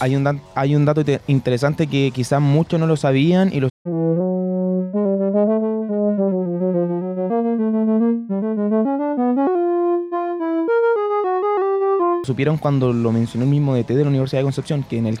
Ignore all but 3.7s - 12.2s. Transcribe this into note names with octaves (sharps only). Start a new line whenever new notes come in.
F3
E3
F3
F#3
G#3
G3
G3
G#3
A3
A3
G#3
G3
F#3
F3
F#3
F3
F3
F#3
F#3
A#3
A#3
A3
A3
A3
A#3
G3
A3
G#3
A3
C#4
D4
B3
C#4
F#4
F4
F4
E4
A#4
A#4
G#4
G#4
F#4
G#4
F#4
G4
G4
F4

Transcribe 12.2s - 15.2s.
supieron cuando lo mencionó el mismo DT de la Universidad de Concepción, que en el